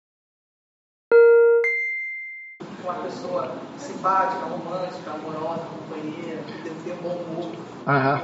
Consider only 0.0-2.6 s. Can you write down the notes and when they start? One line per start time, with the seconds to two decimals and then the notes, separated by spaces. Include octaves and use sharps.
1.12 A#4
1.64 C7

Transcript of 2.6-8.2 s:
Uma pessoa simpática, romântica, amorosa, companheira, que deve ter um bom humor. Aham.